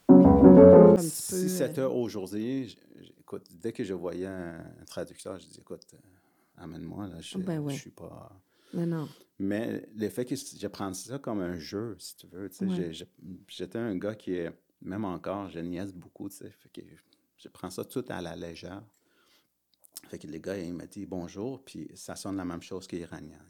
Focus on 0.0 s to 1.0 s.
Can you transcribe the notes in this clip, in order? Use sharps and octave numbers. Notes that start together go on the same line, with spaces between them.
C#3 F#3
C#2
C#3 F#3
F#2 A4 C#5
F3 G#3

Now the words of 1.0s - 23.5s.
un petit si peu. euh, c'était aujourd'hui, écoute, dès que je voyais un, un traducteur, je dis écoute, euh, amène-moi, là, je, Ben ouais. je suis pas. Mais non. Mais le fait que je prends ça comme un jeu, si tu veux, Ouais. j'étais un gars qui même encore, je niaise beaucoup, tu sais, fait que je prends ça tout à la légère. Fait que le gars, il m'a dit bonjour, puis ça sonne la même chose qu'iranien.